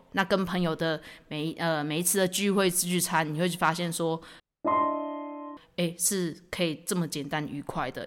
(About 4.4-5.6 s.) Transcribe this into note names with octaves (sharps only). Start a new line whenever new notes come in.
D4 E4 D#5 C6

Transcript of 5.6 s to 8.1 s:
哎，是可以这么简单愉快的。